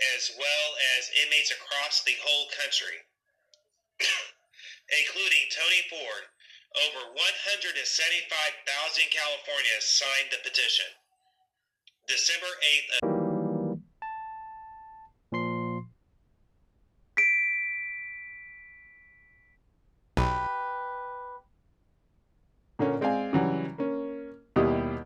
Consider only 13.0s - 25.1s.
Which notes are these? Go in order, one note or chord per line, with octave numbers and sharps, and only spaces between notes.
D#3 E3 F#3 G3 A#3
A5
A#2 F3 C6 C7
B6 D7
B1 G4 B4
A#2 D3 A#3 C#4
G#3 C4 D5 F5 G#5
C#3 E3 F#3 G3
A#3 C#4
D#2 B2 G3 E4 G4 D#6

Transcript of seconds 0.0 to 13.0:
as well as inmates across the whole country, including Tony Ford. Over 175,000 Californians signed the petition. December 8th